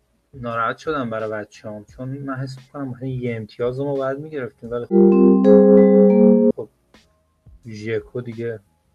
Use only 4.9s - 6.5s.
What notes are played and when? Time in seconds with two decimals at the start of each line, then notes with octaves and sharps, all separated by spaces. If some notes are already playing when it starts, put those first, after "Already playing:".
Already playing: G3 F4 G4 A#4
5.12 C4
5.44 G3 G#4 C5
5.77 G3
6.10 A#3